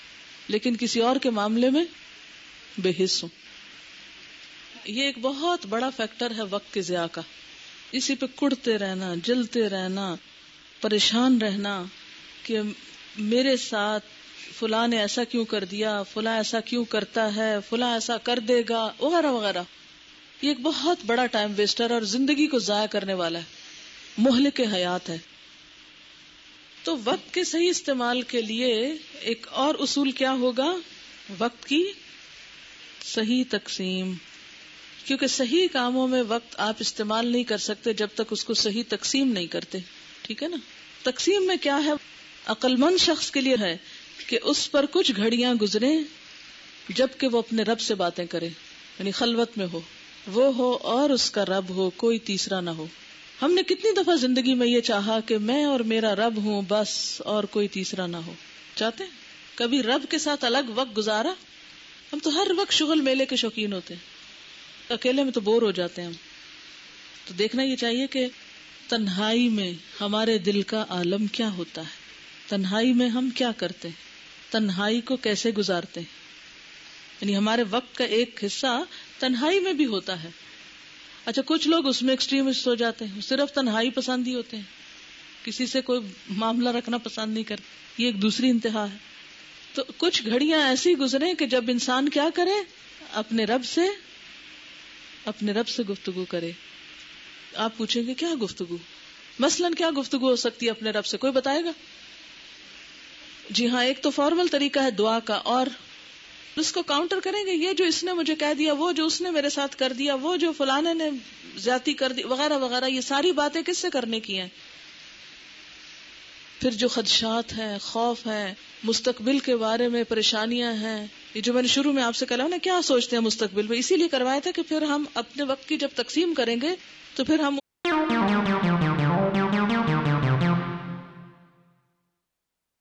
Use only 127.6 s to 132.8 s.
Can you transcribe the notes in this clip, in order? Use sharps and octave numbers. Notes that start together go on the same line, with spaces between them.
F4
D#4
A#3
G3
G#3
G3
F3
D#3
D3
F3
G3
G3
G#3
A#3
D#3
D3
C3
F3